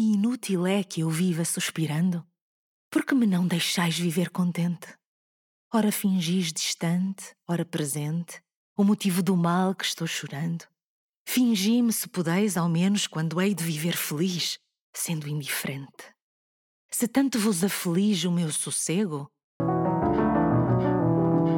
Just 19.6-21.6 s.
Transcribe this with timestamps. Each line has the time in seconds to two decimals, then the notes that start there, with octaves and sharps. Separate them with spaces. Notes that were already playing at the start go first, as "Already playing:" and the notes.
Already playing: B2 E3 C#4
19.68 F#4
19.85 F#3
20.02 C#2 D3
20.18 A3
20.34 E3 D4
20.51 B2
20.68 B2 F#3
20.85 D4
21.00 B2 E3
21.18 G3
21.34 D3